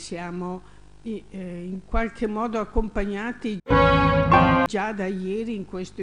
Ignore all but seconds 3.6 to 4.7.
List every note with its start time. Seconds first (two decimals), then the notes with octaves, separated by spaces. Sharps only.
3.70 G#1 E2 C#4 B4
4.32 F3 C4 C5 D#5 G5 A5 C#6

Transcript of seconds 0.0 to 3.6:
siamo eh, in qualche modo accompagnati